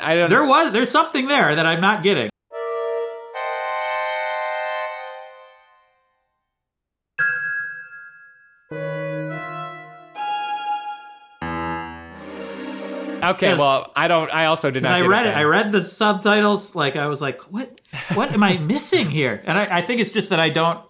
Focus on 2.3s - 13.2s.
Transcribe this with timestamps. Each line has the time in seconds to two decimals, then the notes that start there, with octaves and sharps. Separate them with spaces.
2.53 A#4 D5 E5
3.34 C5 D#5 F#5 G5 A5 C6
7.18 F6 G6 G#6 E7
8.71 D#3 B4 C#5
9.30 F4 E5
10.15 G#5 F6
11.42 E2
12.08 G3 C4 D4 D#4 A#4 C#5